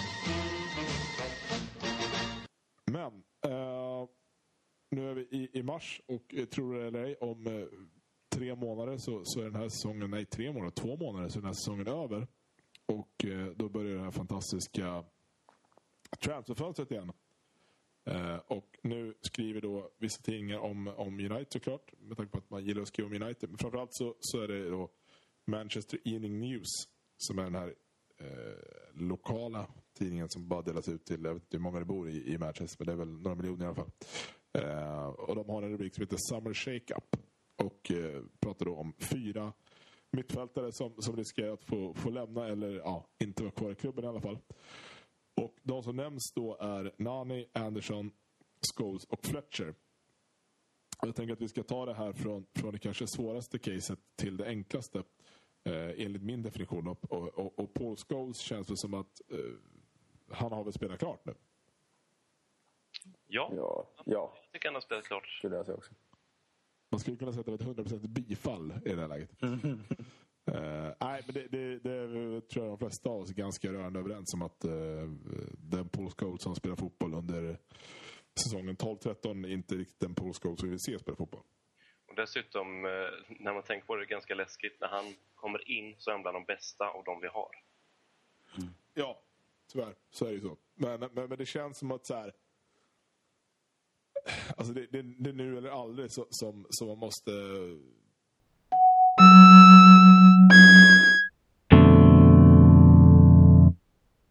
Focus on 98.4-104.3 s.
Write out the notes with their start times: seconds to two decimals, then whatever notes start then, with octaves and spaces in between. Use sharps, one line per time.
98.72 F#5
99.20 F#3 E6
100.51 G#6
101.72 F2 B2 D3 A3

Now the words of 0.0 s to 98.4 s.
Men uh, nu är vi i, i mars och eh, tror det eller ej, om eh, tre månader så, så är den här säsongen, nej tre månader, två månader så är den här säsongen över. Och eh, då börjar det här fantastiska transferfönstret igen. Eh, och nu skriver då vissa tidningar om, om United såklart, med tanke på att man gillar att skriva om United. Men framförallt så, så är det då Manchester Evening News som är den här eh, lokala tidningen som bara delas ut till, jag vet inte hur många det bor i, i Manchester, men det är väl några miljoner i alla fall. Eh, och de har en rubrik som heter Summer Shake-Up och eh, pratar då om fyra mittfältare som, som riskerar att få, få lämna eller ja, inte vara kvar i klubben i alla fall. Och de som nämns då är Nani, Anderson, Scholes och Fletcher. Jag tänker att vi ska ta det här från, från det kanske svåraste caset till det enklaste. Eh, enligt min definition. Och, och, och Paul Scholes känns det som att eh, han har väl spelat klart nu. Ja, Ja, ja, jag tycker han har spelat klart. skulle jag säga också. Man skulle kunna säga att det var ett 100% bifall i det här läget. Eh, nej, men det, det, det tror jag de flesta av oss är ganska rörande överens om att uh, den Paul Scholes som spelar fotboll under säsongen 12-13 är inte riktigt den Paul Scholes vi vill se spela fotboll. Och dessutom, eh, när man tänker på det, är det ganska läskigt. När han kommer in så är han bland de bästa av de vi har. Ja, tyvärr. Så är det ju så. Men, men, men det känns som att så här... Alltså det, det, det är nu eller aldrig så, som, som man måste